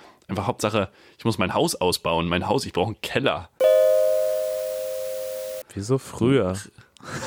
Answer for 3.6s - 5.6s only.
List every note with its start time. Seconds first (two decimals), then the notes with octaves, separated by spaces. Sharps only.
3.61 C5 D#5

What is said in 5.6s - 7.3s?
Wieso früher?